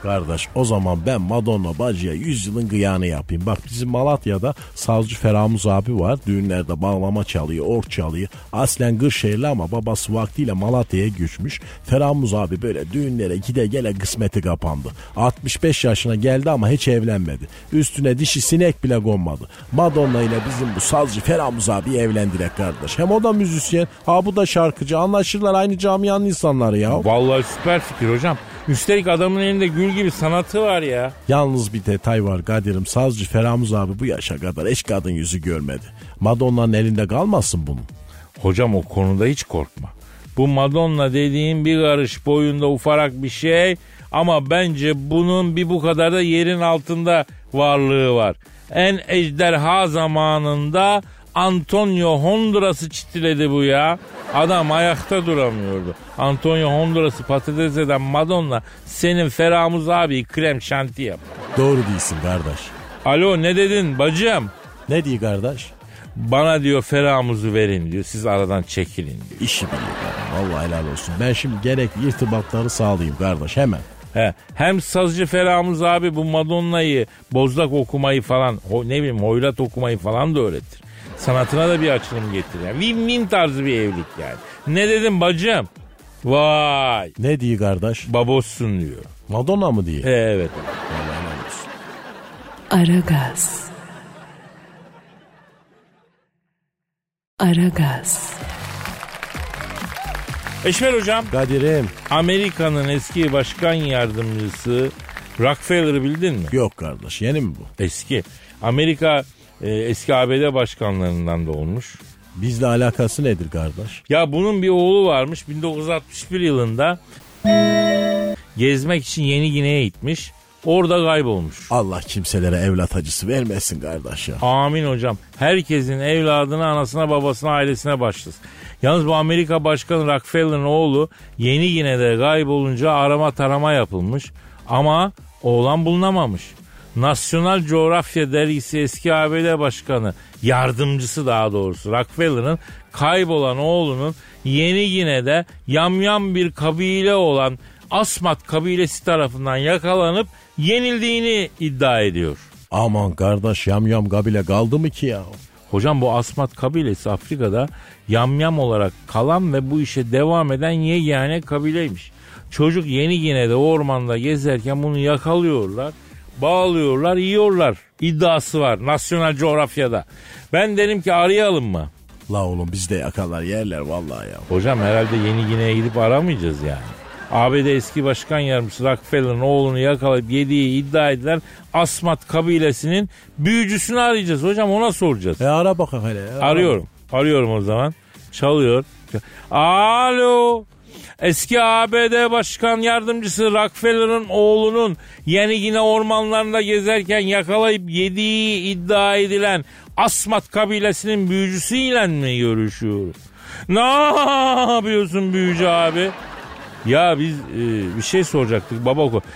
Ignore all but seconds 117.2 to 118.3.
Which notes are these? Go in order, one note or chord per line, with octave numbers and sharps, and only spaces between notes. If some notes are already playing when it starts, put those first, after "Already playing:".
A#2 G#3 E4 E5 A#6
D5